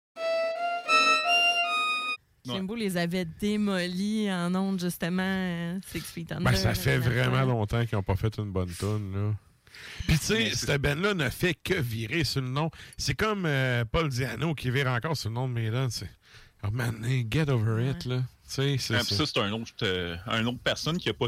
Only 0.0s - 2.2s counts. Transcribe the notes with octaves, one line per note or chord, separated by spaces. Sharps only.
E5
F5
D#5 E6
F5 F7
D#6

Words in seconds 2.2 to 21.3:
Euh, Klimbo les avait démolis en ondes, justement, euh, Six Feet Under. Ben, ça fait vraiment longtemps qu'ils n'ont pas fait une bonne tune, là. Puis, tu sais, cette band-là ne fait que virer sur le nom. C'est comme euh, Paul Diano qui vire encore sur le nom de Maiden. C'est. Oh man, get over it, là. Tu sais, c'est Ah, ça, c'est un autre, euh, un autre personne qui a pas